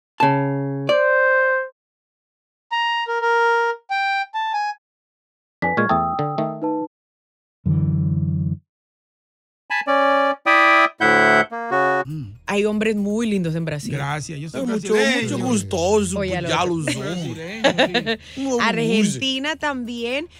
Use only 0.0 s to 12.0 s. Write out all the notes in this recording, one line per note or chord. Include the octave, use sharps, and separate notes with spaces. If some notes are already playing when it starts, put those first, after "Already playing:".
C#3 A5
C5 D5
A#5
A#4
A#4
G5
A5
G#5
F2 D4 B4 G#5 B6
A#2 G#3 C#6 F6 G#6
E2 A3 G5 A5 D#6 E6
D3
D#3 A3
D#4 B4 A5
F#2 D3 E3
G#5 A5 B5
C#4 D5
E4 D5 E5 G5 D#6
D2 A2 E4 E5 F#5 G6
A#3
C#3 F#4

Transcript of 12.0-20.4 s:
Hay hombres muy lindos en Brasil. Gracias, yo soy Mucho, mucho gustoso. Oye, al ya otro. lo somos. Argentina también.